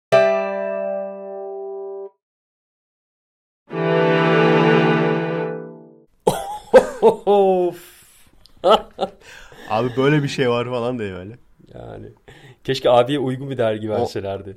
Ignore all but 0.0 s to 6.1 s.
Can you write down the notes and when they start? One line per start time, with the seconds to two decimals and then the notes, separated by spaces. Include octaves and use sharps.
0.12 G3 D5 E5
3.72 D3 E3 A#3 G4 A4 B4